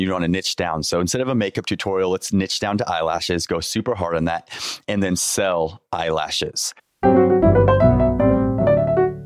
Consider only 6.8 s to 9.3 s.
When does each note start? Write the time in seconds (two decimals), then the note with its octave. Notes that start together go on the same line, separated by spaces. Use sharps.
7.03 G2 F#3 C4 G4
7.16 F#4
7.30 F#4
7.42 G1 F#2 E3 G3 E4
7.55 B4
7.68 C5
7.80 B1 B2 F#3 B3 E5
8.00 E5
8.20 A1 A2 G3 C4 D5
8.58 D2 D3 F#3 E5
8.67 D5
8.77 E5
8.87 E5
8.97 F#4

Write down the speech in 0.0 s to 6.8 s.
you want to niche down. So instead of a makeup tutorial, let's niche down to eyelashes, go super hard on that, and then sell eyelashes.